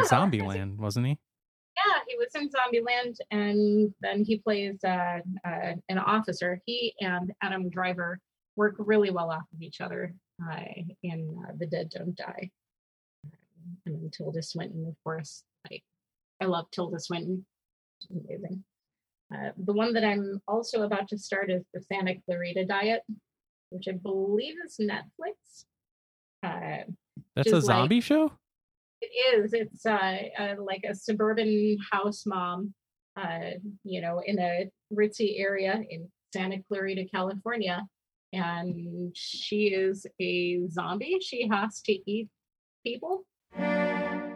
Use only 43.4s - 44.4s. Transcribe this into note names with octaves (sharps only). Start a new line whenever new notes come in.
F#3 A#3 D4